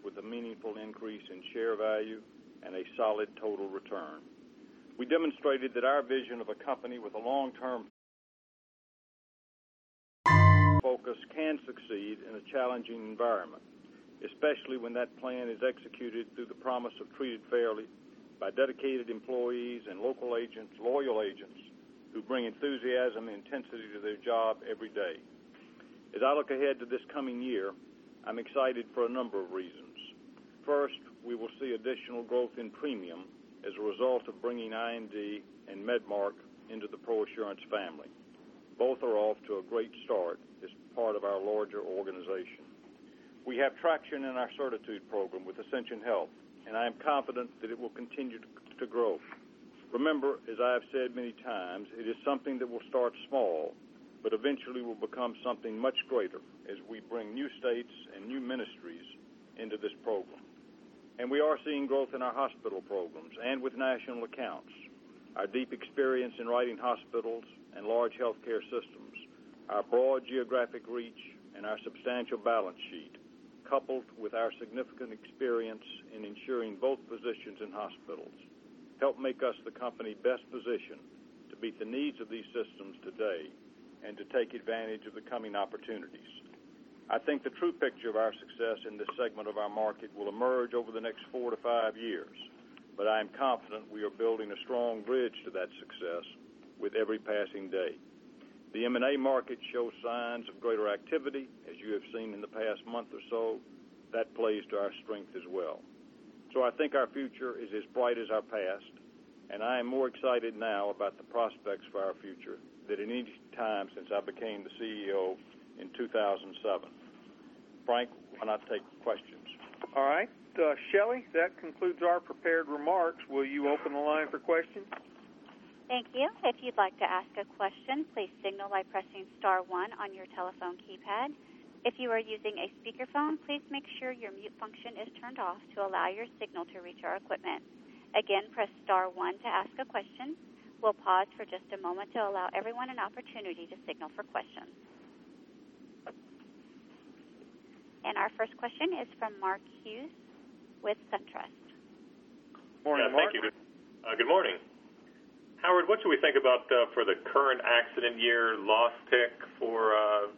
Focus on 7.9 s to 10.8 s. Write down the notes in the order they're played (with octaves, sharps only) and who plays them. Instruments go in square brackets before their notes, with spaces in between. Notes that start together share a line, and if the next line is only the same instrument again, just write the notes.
[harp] G2 D#3 F4 [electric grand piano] B5 C6 A6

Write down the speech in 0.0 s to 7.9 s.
with a meaningful increase in share value and a solid total return. We demonstrated that our vision of a company with a long-term